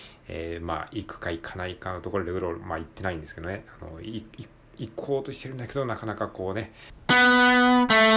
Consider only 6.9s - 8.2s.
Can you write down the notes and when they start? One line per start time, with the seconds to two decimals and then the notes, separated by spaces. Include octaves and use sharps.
7.10 B3
7.90 A3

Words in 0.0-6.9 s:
えー、まあ、行くか行かないかのところでうろうろ、まあ、行ってないんですけどね。あの、い、行こうとしてるんだけど、なかなかこうね、